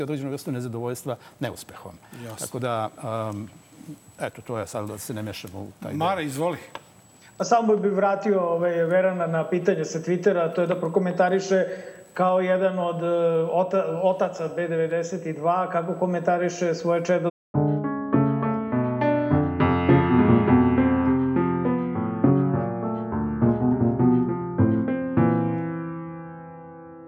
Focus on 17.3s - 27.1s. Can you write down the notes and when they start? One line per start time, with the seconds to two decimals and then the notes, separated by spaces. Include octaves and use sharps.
17.54 D3 G#3
17.84 C#4
18.13 C#3 A3
18.43 A3
18.72 B2
19.01 D4
19.31 F2 D3
19.59 F2 C3
19.89 C#3 F3
20.09 B2
20.19 G#2
20.28 A#2
20.47 F2 B2
20.78 C4
21.06 C3
21.36 F3
21.65 B3
21.95 A2
22.24 C#3 F#3
22.53 A#2
22.83 A3
23.12 D2
23.41 A#2 G#3
23.60 B2
23.71 C3
23.80 A#2
23.99 B2 F3
24.29 F3
24.58 A2 C4
24.88 C4
25.17 A#2 E3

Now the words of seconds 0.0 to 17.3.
određenu vrstu nezadovoljstva neuspehom. Jasno. Tako da um, eto to je sad da se ne mešamo u taj. Mara, izvoli. A samo bih vratio ovaj, Verana na pitanje sa Twittera, to je da prokomentariše kao jedan od e, ota, otaca B92, kako komentariše svoje čedo